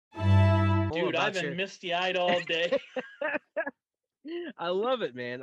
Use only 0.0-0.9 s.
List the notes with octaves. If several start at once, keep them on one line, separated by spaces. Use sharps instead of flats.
G2 E4 A5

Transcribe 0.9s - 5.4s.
oh dude i've been your- misty-eyed all day I love it, man.